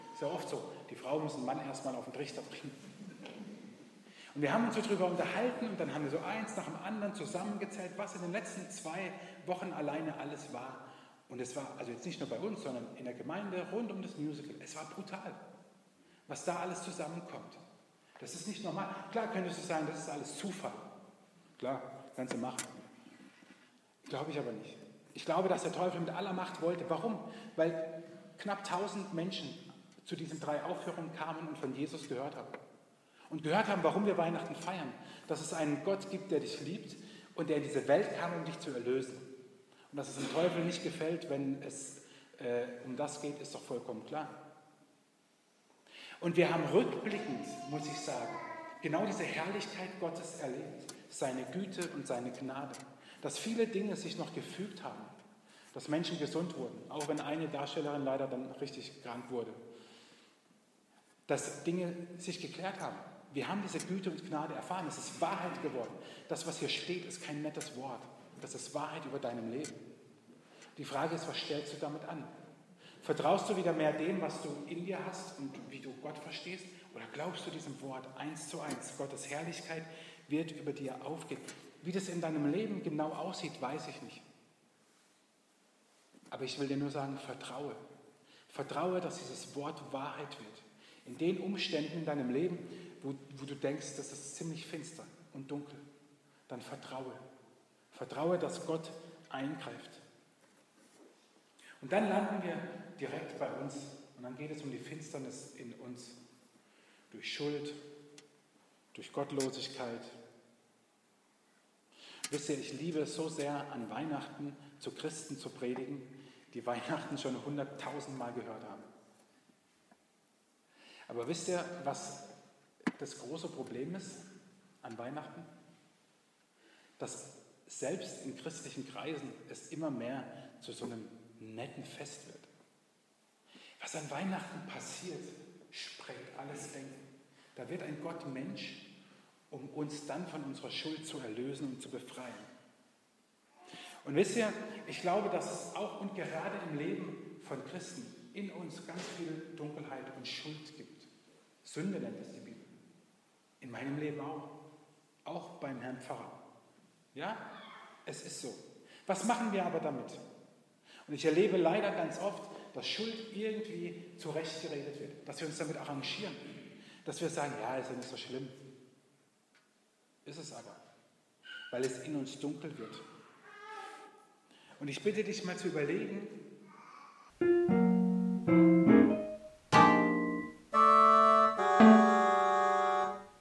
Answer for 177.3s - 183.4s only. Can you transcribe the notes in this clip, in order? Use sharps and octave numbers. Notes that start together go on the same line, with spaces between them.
F4
F#3 A#3
F3 E4 C5
A3 C4 D4 D#4 G#4 A#4
D#5
F3 G#3 A#3 D4 D#4 G4 C6 B6
A3 D5 E5
G3 F#4 G#4
A3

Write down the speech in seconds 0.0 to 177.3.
Ist ja oft so, die Frau muss einen Mann erstmal auf den Trichter bringen. Und wir haben uns so darüber unterhalten und dann haben wir so eins nach dem anderen zusammengezählt, was in den letzten zwei Wochen alleine alles war. Und es war, also jetzt nicht nur bei uns, sondern in der Gemeinde rund um das Musical. Es war brutal, was da alles zusammenkommt. Das ist nicht normal. Klar könntest du sagen, das ist alles Zufall. Klar, kannst du machen. Glaube ich aber nicht. Ich glaube, dass der Teufel mit aller Macht wollte. Warum? Weil knapp 1000 Menschen zu diesen drei Aufführungen kamen und von Jesus gehört haben. Und gehört haben, warum wir Weihnachten feiern. Dass es einen Gott gibt, der dich liebt und der in diese Welt kam, um dich zu erlösen. Und dass es dem Teufel nicht gefällt, wenn es äh, um das geht, ist doch vollkommen klar. Und wir haben rückblickend, muss ich sagen, genau diese Herrlichkeit Gottes erlebt. Seine Güte und seine Gnade dass viele Dinge sich noch gefügt haben, dass Menschen gesund wurden, auch wenn eine Darstellerin leider dann richtig krank wurde, dass Dinge sich geklärt haben. Wir haben diese Güte und Gnade erfahren, es ist Wahrheit geworden. Das, was hier steht, ist kein nettes Wort, das ist Wahrheit über deinem Leben. Die Frage ist, was stellst du damit an? Vertraust du wieder mehr dem, was du in dir hast und wie du Gott verstehst? Oder glaubst du diesem Wort eins zu eins? Gottes Herrlichkeit wird über dir aufgehen. Wie das in deinem Leben genau aussieht, weiß ich nicht. Aber ich will dir nur sagen, vertraue. Vertraue, dass dieses Wort Wahrheit wird. In den Umständen in deinem Leben, wo, wo du denkst, das ist ziemlich finster und dunkel, dann vertraue. Vertraue, dass Gott eingreift. Und dann landen wir direkt bei uns und dann geht es um die Finsternis in uns. Durch Schuld, durch Gottlosigkeit. Wisst ihr, ich liebe es so sehr, an Weihnachten zu Christen zu predigen, die Weihnachten schon hunderttausendmal gehört haben. Aber wisst ihr, was das große Problem ist an Weihnachten? Dass selbst in christlichen Kreisen es immer mehr zu so einem netten Fest wird. Was an Weihnachten passiert, sprengt alles Denken. Da wird ein Gott Mensch, um uns dann von unserer Schuld zu erlösen und zu befreien. Und wisst ihr, ich glaube, dass es auch und gerade im Leben von Christen in uns ganz viel Dunkelheit und Schuld gibt. Sünde nennt es die Bibel. In meinem Leben auch. Auch beim Herrn Pfarrer. Ja, es ist so. Was machen wir aber damit? Und ich erlebe leider ganz oft, dass Schuld irgendwie zurechtgeredet wird, dass wir uns damit arrangieren, dass wir sagen, ja, ist ja nicht so schlimm. Ist es aber, weil es in uns dunkel wird. Und ich bitte dich mal zu überlegen,